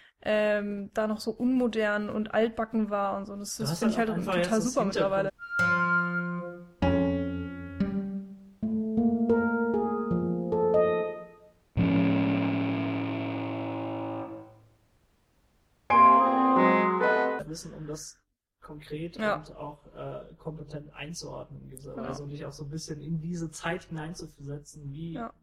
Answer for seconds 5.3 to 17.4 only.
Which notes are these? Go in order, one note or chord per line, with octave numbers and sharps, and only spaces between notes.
F6
F3
F2 C#4
G3
A3
A#3
A#4
G#4
F3
A4
D#5
A2 F3 C#4
C3 A#3 G#5 C6 D7
A#2 B3 C4 G#4
F#3 G#3
C3 A3 B3 A4 B4 D#5